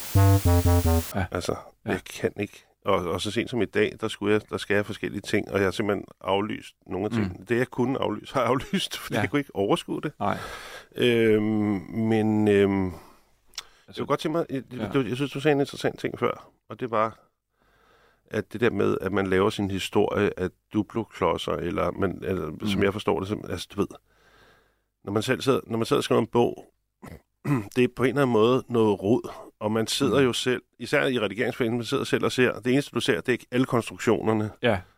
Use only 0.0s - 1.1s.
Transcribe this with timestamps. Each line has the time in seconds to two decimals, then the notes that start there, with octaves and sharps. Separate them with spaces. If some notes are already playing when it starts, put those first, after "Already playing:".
0.15 G2
0.45 F2
0.65 F2
0.85 E2